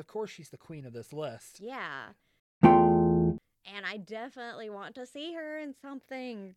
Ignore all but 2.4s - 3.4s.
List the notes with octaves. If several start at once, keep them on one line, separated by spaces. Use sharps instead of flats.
E2 A3 F4 G5 C6